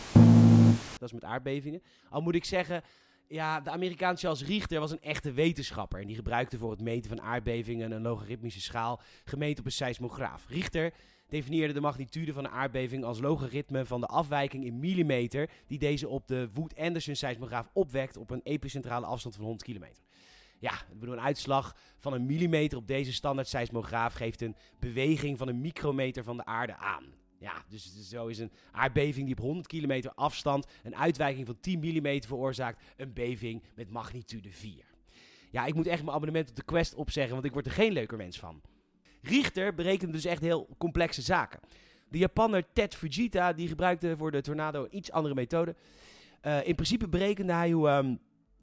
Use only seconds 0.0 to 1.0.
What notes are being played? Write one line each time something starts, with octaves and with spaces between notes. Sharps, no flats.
A2 E3 A#3